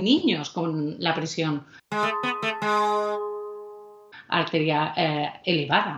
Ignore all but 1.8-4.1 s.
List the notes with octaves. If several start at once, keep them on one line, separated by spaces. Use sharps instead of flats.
G#3
A3
B3
A3
G#3